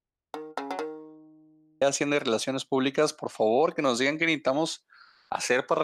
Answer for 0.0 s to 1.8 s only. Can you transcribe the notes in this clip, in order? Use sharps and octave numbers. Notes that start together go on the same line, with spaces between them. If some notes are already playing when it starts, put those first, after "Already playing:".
D#3
C#3
F#3
D#3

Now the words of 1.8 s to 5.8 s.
de Hacienda y Relaciones Públicas, por favor, que nos digan qué necesitamos hacer para